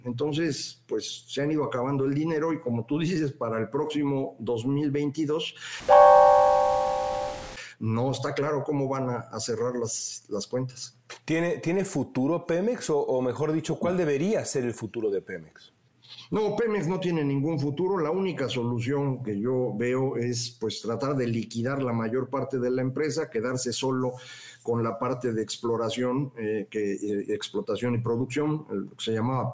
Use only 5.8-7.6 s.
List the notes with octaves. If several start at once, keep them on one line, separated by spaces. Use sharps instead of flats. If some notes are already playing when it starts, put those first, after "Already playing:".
C5 D5 G5 G#5 A#5 C#6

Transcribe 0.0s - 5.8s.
Entonces, pues se han ido acabando el dinero y como tú dices, para el próximo 2022